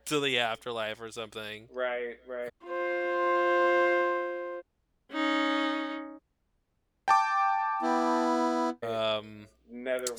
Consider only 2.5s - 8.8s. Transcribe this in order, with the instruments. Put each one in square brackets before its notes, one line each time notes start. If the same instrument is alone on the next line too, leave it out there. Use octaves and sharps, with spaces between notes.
[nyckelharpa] F4 C5
[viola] C#4 D#4
[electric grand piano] G5 A5 D6
[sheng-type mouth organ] B3 E4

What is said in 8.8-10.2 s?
Um, Netherworld.